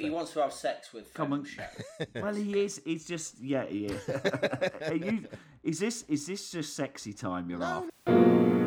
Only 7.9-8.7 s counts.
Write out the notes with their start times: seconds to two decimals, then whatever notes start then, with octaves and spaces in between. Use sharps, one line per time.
8.07 G#2 B2 F#3 A#3 F4
8.33 D3